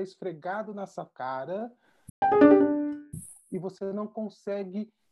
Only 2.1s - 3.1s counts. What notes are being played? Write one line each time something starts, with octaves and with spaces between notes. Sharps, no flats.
G5
G#4
D4
G4
D4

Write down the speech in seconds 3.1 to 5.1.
e você não consegue